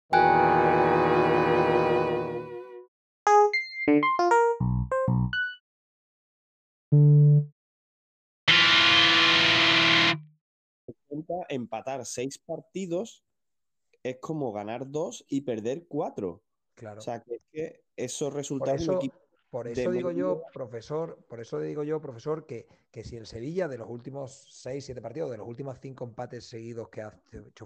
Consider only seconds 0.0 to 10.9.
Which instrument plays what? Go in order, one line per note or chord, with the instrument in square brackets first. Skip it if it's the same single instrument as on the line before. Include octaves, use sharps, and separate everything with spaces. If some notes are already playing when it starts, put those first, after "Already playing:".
[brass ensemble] E2 A#2 D#3 [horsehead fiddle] F#4 B4 [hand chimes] G5 G#5 F#6
[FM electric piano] G#4
C7
D3
C6
F4
A#4
B1
C5
B1
F#6
[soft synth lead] D3
[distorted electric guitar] E3 F4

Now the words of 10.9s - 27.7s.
cuenta, empatar seis partidos es como ganar dos y perder cuatro. Claro. O sea, que, es que esos resultados... Por eso, por eso digo yo, profesor, por eso digo yo, profesor, que, que, si el Sevilla de los últimos seis, siete partidos, de los últimos cinco empates seguidos que ha hecho